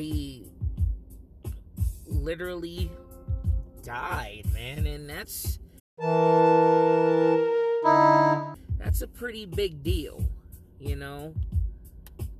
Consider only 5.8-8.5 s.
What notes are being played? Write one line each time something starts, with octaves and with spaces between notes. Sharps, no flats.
E3 A#4 A5
D3 D#4 E4